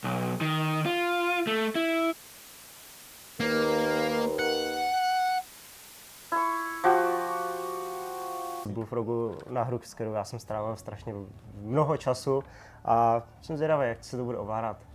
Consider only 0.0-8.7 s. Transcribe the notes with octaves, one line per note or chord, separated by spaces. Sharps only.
B1
D#3
F4
A3
E4
D#2 A#3 A#4 B4
F#5
E4 C#6
F3 F#4 G4